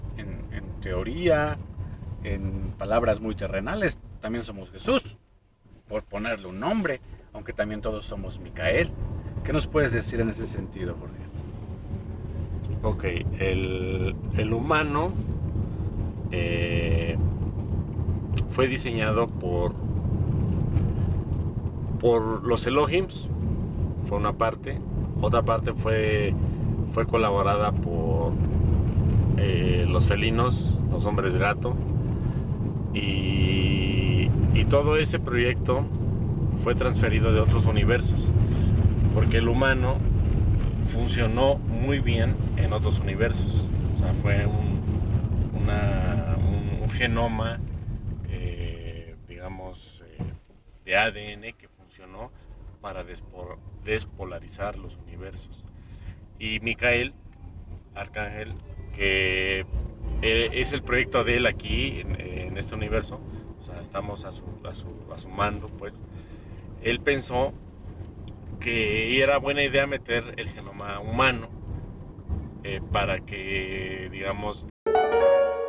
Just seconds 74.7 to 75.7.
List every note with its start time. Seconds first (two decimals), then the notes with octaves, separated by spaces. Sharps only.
74.86 A4
74.95 F#5
75.03 D5
75.12 A#4
75.20 C#5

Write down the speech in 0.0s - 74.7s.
en, teoría, en palabras muy terrenales, también somos Jesús, por ponerle un nombre, aunque también todos somos Micael. ¿Qué nos puedes decir en ese sentido, Jorge? Ok, el, el humano eh, fue diseñado por, por los Elohims, fue una parte, otra parte fue, fue colaborada por eh, los felinos, los hombres gato, y, y todo ese proyecto fue transferido de otros universos, porque el humano funcionó muy bien en otros universos. O sea, fue un, un, genoma, eh, digamos, eh, de ADN que funcionó para despolarizar los universos. Y Micael, Arcángel, que eh, es el proyecto de él aquí, en, este universo, o sea, estamos a su, a su, a su mando, pues, él pensó que era buena idea meter el genoma humano eh, para que, digamos,